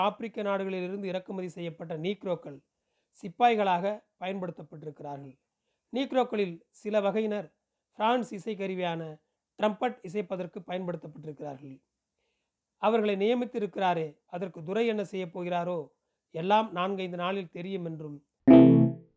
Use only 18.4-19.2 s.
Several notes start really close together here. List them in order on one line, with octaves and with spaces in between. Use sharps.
C3 E3 A3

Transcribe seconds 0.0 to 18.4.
ஆப்பிரிக்க நாடுகளிலிருந்து இறக்குமதி செய்யப்பட்ட நீக்ரோக்கள் சிப்பாய்களாக பயன்படுத்தப்பட்டிருக்கிறார்கள். நீக்ரோக்களில் சில வகையினர் பிரான்ஸ் இசைக்கருவியான ட்ரம்பட் இசைப்பதற்கு பயன்படுத்தப்பட்டிருக்கிறார்கள். அவர்களை நியமித்திருக்கிறாரே அதற்கு துரை என்ன செய்யப் போகிறாரோ எல்லாம் நான்கைந்து நாளில் தெரியும் என்றும்